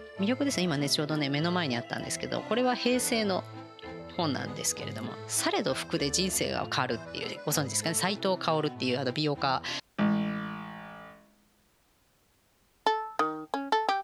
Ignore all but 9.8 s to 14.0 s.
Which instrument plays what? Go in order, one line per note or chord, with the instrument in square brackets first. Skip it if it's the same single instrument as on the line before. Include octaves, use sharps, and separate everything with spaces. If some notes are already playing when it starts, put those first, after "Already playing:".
[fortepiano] A1 [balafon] G#3
[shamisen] A4
D#3
C#4
A4
G4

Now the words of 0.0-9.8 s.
魅力ですね今ねちょうどね目の前にあったんですけどこれは平成の本なんですけれども「されど服で人生が変わる」っていうご存知ですかね？斎藤薫っていうあの美容家